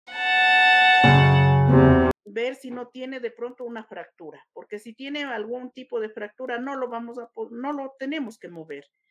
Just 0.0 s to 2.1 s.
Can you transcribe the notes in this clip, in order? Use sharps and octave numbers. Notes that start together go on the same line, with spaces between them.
F#5 A5
F#2 C#3
E2 C3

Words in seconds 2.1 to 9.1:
ver si no tiene de pronto una fractura, porque si tiene algún tipo de fractura, no lo vamos a, no lo tenemos que mover